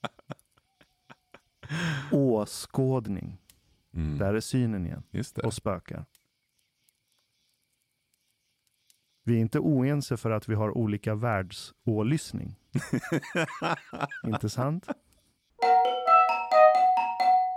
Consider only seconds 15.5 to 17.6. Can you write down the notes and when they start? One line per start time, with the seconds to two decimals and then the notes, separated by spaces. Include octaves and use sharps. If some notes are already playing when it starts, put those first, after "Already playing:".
15.62 A#4 F#5
15.85 B4
16.07 E5 F#5
16.29 A#5
16.52 D#5 F#5
16.75 F#5
16.97 A#5
17.20 F#5